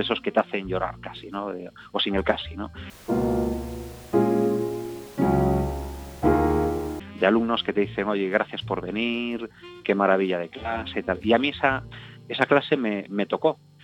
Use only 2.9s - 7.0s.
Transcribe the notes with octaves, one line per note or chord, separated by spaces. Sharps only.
C#2 B2 A#3 F4
A#2 G#3 C#4 F4 G#4
C#2 C#3 F#3 C#4
D#2 D#3 A#3 F4 G#4